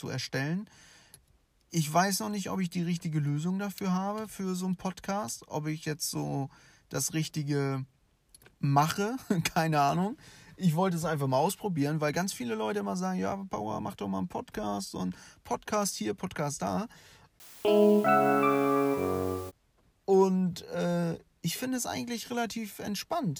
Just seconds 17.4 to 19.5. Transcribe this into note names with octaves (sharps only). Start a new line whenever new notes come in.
G#3 E4
C#3 E5 F#5 E6
D6
F#2